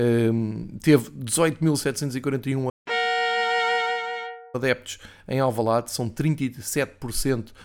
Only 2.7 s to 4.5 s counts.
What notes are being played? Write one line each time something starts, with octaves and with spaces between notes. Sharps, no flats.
A#4 F#5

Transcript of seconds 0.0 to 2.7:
hum, teve 18.741